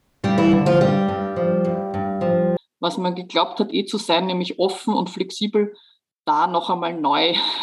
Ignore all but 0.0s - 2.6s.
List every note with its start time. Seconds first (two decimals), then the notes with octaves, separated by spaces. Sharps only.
0.24 G2 G3 G4
0.38 E3 E4
0.52 D3
0.66 F3 F4
0.80 G2 G3 G4
1.08 G2
1.36 F3
1.65 G2
1.94 G2
2.21 F3